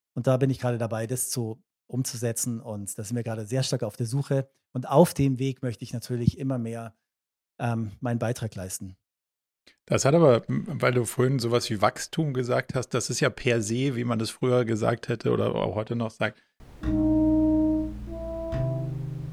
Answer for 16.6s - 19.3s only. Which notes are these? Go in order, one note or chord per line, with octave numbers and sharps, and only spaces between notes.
A#1 G#3 D#4
E4
C3 D#3